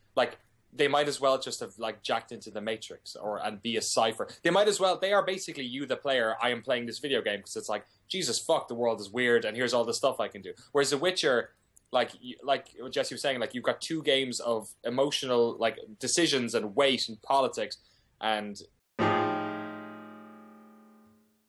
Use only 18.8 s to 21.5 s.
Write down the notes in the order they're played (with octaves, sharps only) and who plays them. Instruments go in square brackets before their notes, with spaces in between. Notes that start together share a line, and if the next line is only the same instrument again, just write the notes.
[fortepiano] A2 F3 D#4 G4 G#4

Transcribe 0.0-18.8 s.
Like they might as well just have like jacked into the Matrix or and be a cipher. They might as well. They are basically you, the player. I am playing this video game because it's like Jesus fuck, the world is weird, and here's all the stuff I can do. Whereas The Witcher, like like what Jesse was saying, like you've got two games of emotional like decisions and weight and politics, and